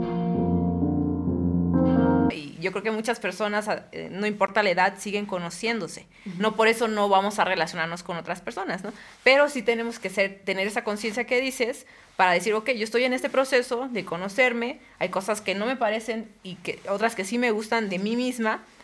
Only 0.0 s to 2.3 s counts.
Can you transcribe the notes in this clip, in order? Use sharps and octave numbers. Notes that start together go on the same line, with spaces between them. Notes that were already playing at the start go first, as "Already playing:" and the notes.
Already playing: F3 A#3
F2
D3
F2
D#3 C4
A#3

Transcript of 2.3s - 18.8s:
Y yo creo que muchas personas, eh, no importa la edad, siguen conociéndose. No por eso no vamos a relacionarnos con otras personas, ¿no? Pero sí tenemos que ser, tener esa conciencia que dices para decir, ok, yo estoy en este proceso de conocerme, hay cosas que no me parecen y que otras que sí me gustan de mí misma